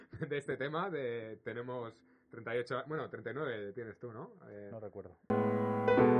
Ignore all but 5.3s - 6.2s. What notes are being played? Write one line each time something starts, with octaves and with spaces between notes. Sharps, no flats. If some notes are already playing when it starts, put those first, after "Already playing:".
Already playing: A2 G#3 B3
B4
B2 G#3 B3 A4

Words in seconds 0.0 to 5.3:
de este tema de tenemos 38 bueno 39 tienes tú no Eh, No recuerdo.